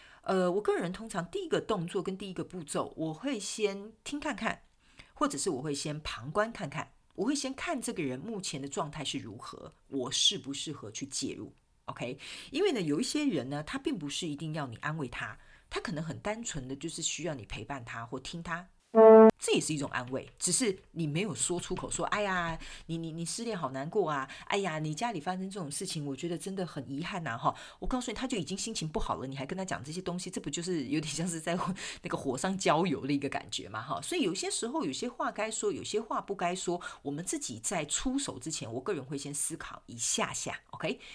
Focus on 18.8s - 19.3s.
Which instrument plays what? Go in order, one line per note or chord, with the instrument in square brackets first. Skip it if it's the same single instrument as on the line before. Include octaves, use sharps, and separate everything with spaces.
[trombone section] A3